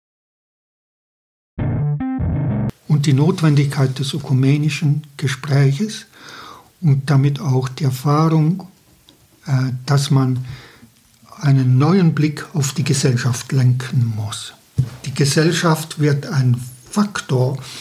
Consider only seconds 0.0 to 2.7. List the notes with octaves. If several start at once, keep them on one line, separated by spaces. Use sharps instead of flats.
F#1 A#2 D3 D4
D3
C4
G1 E2 B2
C3 D#3
A#2 C#3 E3 G#3